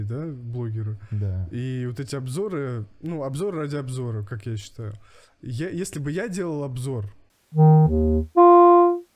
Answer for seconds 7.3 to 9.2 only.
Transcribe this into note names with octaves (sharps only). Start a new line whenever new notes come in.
D#3
D#2
F4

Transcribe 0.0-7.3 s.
да, блогеры. Да. И вот эти обзоры, ну, обзор ради обзора, как я считаю. Я, если бы я делал обзор,